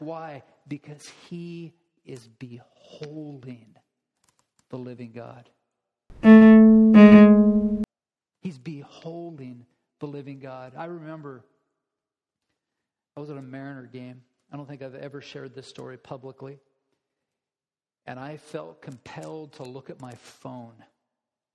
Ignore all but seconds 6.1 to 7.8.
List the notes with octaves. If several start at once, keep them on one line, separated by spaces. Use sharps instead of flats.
A3
G#3